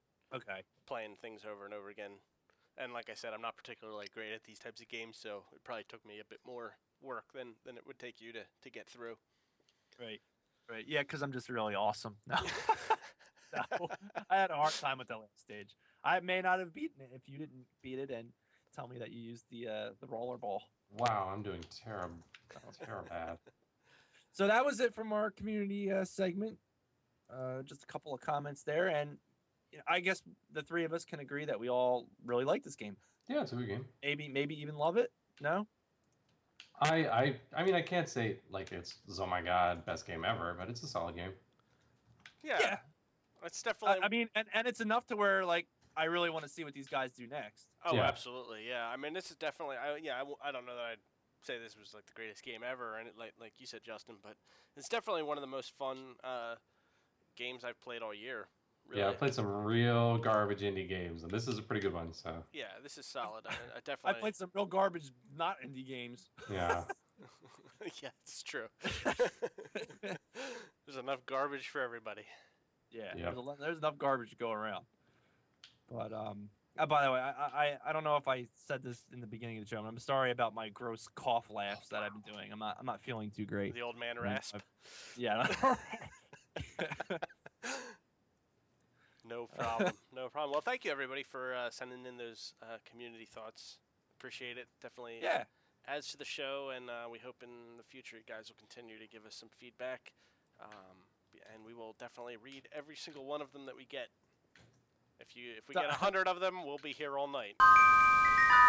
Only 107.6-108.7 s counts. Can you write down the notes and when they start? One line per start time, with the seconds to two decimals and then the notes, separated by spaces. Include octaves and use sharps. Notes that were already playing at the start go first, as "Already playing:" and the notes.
Already playing: C6 D#6 G6
107.76 D7
108.01 D7
108.25 B6
108.38 A#6
108.50 B5 D#6 F#6 A6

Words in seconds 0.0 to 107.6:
okay. playing things over and over again. And like I said, I'm not particularly great at these types of games, so it probably took me a bit more work than, than it would take you to, to get through. Right. Right. Yeah, because I'm just really awesome. No. no. I had a hard time with that last stage. I may not have beaten it if you didn't beat it and tell me that you used the uh, the roller ball. Wow, I'm doing terrible. Terrible bad. So that was it from our community uh, segment. Uh, just a couple of comments there, and you know, I guess the three of us can agree that we all really like this game. Yeah, it's a good game. Maybe, maybe even love it. No, I, I, I mean, I can't say like it's oh my god, best game ever, but it's a solid game. Yeah, yeah. it's I, definitely. I mean, and, and it's enough to where like I really want to see what these guys do next. oh, Yeah. absolutely. Yeah, I mean, this is definitely. I, yeah, I don't know that I'd say this was like the greatest game ever, and it, like like you said, Justin, but it's definitely one of the most fun uh, games I've played all year. Really. Yeah, I played some real garbage indie games, and this is a pretty good one. So Yeah, this is solid. I, I I played some real garbage, not indie games. yeah, yeah, it's true. There's enough garbage for everybody. Yeah, Yeah. There's, a, lot- there's enough garbage to go around. But um, uh, by the way, I, I I don't know if I said this in the beginning of the show. and I'm sorry about my gross cough laughs that I've been doing. I'm not I'm not feeling too great. The old man rasp. Yeah. No problem. no problem. Well, thank you everybody for uh, sending in those uh, community thoughts. Appreciate it. Definitely yeah. adds to the show, and uh, we hope in the future you guys will continue to give us some feedback. Um, and we will definitely read every single one of them that we get. If you if we So- get a hundred of them, we'll be here all night.